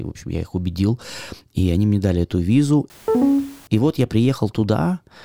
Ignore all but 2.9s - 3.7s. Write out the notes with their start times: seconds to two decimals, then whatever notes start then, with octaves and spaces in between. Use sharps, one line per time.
3.08 A4
3.15 B3
3.22 C#4